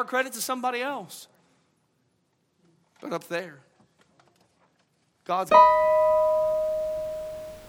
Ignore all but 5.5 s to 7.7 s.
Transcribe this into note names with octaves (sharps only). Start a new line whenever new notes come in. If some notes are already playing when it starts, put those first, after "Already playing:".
D#5 B5